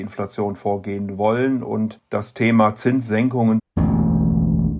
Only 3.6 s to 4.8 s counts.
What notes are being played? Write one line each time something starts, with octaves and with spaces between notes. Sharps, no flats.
E1 A1 D2 C3